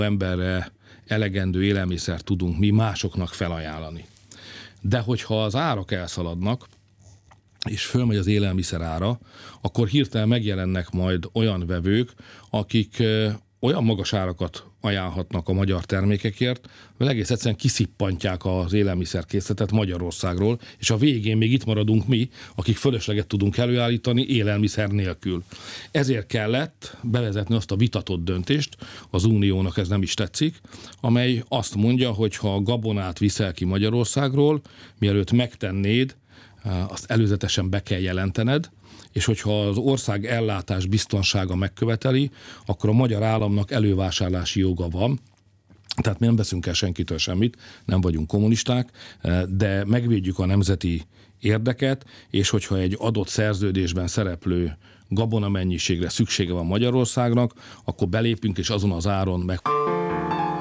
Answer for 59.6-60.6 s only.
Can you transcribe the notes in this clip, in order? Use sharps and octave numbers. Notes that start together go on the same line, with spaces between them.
D3 C6 D6
F3
D#2
D#2 A5
G#5